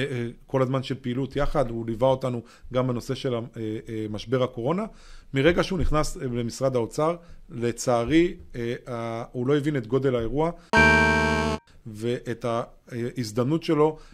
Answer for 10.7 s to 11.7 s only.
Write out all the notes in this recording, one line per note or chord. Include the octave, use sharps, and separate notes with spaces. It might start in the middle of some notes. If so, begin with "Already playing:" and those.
D#2 A3 A#5 G6 D7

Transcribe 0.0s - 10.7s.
כל הזמן של פעילות יחד, הוא ליווה אותנו גם בנושא של משבר הקורונה. מרגע שהוא נכנס למשרד האוצר, לצערי הוא לא הבין את גודל האירוע